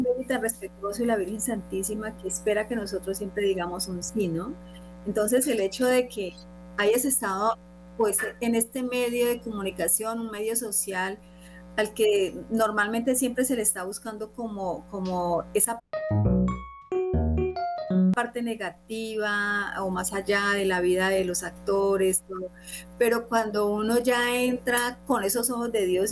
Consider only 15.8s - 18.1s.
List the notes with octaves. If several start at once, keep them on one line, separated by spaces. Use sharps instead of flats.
D#5
G#2
B1
C#6
F#4
D#2
F#4
F5
D#5
F#3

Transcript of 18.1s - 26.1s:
parte negativa o más allá de la vida de los actores, pero cuando uno ya entra con esos ojos de Dios